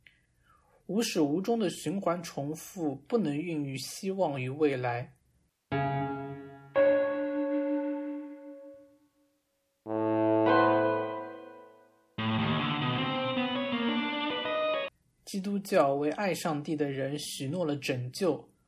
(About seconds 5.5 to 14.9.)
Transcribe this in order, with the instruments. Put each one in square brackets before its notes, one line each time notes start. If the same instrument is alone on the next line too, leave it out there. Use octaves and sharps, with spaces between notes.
[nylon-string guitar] C#3
[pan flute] D4 [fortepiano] C#5
[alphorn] A2
[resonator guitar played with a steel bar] B3 B4 C5
[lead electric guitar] A2
D#2
D3
B2
C4
B3
C#5
A#3
D4
B4
D#5
C#5